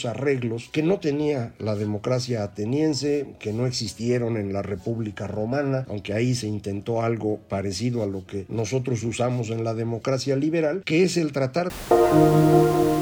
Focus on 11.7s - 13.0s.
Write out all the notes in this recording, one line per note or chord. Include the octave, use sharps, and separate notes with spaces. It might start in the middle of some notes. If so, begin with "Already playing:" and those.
F4 A#4 D#5
D#3
D#3
F4
F4